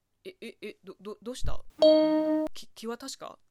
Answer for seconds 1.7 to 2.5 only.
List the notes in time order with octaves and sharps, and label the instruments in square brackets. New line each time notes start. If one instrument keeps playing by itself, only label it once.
[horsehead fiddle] D#4 [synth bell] D#5